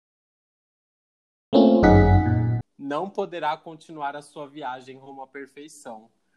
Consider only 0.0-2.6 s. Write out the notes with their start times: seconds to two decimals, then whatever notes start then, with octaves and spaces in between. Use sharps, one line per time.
1.53 A3 A#3 C4 C#4 F4
1.82 G1 F#2 D#4 G#4 F#5 B6
2.26 A#2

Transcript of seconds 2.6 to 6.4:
não poderá continuar a sua viagem rumo à perfeição.